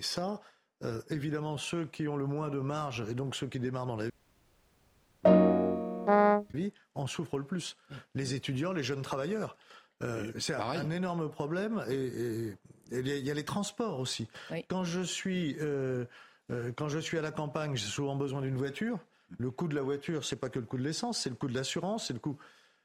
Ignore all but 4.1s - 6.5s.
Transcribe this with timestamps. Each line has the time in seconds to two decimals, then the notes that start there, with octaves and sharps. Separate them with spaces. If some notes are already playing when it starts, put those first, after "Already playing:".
5.25 F#2 F#3 A#3 D#4 F4
6.08 G#3